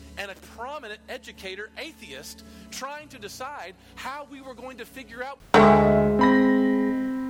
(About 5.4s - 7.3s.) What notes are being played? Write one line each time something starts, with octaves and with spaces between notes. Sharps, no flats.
D2 G#3 A3 E5 G5
C4 B5 A#6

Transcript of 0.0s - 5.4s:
and a prominent educator, atheist, trying to decide how we were going to figure out